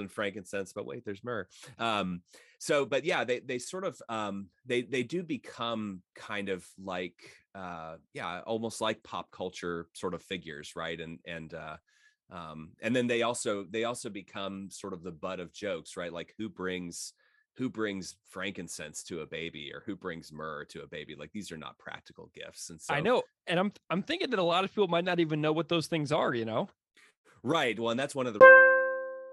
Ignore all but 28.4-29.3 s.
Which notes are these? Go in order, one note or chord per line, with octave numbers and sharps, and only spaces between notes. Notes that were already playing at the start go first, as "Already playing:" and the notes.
C5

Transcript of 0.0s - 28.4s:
and frankincense, but wait, there's myrrh. Um, so, but yeah, they they sort of um, they they do become kind of like uh, yeah, almost like pop culture sort of figures, right? And and uh, um, and then they also they also become sort of the butt of jokes, right? Like who brings who brings frankincense to a baby or who brings myrrh to a baby like these are not practical gifts and so i know and i'm i'm thinking that a lot of people might not even know what those things are you know? Right well and that's one of the